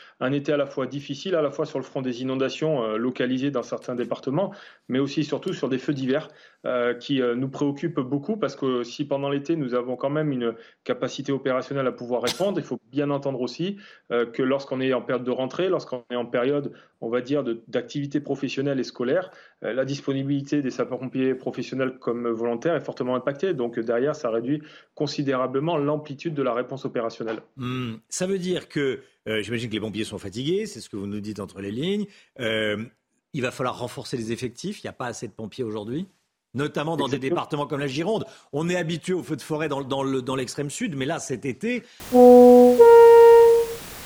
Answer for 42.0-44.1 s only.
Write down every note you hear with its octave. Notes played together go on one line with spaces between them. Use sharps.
B3
A#4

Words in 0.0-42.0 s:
un été à la fois difficile, à la fois sur le front des inondations euh, localisées dans certains départements, mais aussi surtout sur des feux d'hiver euh, qui euh, nous préoccupent beaucoup parce que si pendant l'été nous avons quand même une capacité opérationnelle à pouvoir répondre, il faut bien entendre aussi que lorsqu'on est en période de rentrée, lorsqu'on est en période, on va dire, d'activité professionnelle et scolaire, la disponibilité des sapeurs-pompiers professionnels comme volontaires est fortement impactée. Donc derrière, ça réduit considérablement l'amplitude de la réponse opérationnelle. Hmm. ça veut dire que euh, j'imagine que les pompiers sont fatigués, c'est ce que vous nous dites entre les lignes. Euh, il va falloir renforcer les effectifs. Il n'y a pas assez de pompiers aujourd'hui notamment dans des départements comme la Gironde. On est habitué aux feux de forêt dans, l'extrême sud, mais là, cet été,